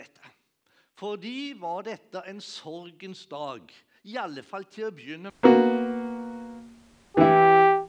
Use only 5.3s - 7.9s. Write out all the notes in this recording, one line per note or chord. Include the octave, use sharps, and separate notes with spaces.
A#3 B3 F#4
E3 E4 G4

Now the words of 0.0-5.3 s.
dette. For de var dette en sorgens dag, i alle fall til å begynne